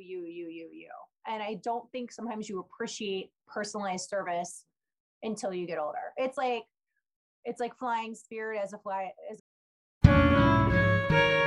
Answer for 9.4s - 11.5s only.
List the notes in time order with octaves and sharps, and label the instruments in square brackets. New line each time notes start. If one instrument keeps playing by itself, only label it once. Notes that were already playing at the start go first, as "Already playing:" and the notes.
[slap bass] E2 A#2 A3 [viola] C#4 D4
[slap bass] B1 G#2 F3 [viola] E4
[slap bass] G#2 F3 G#3 [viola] C#5
[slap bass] D#3 [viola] A#4 C#5